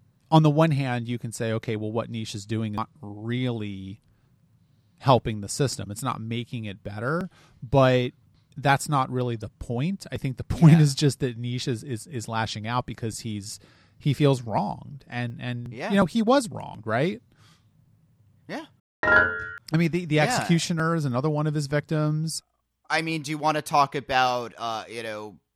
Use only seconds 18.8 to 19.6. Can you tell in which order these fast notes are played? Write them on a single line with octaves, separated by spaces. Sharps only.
A#6 F6 G#6 F#6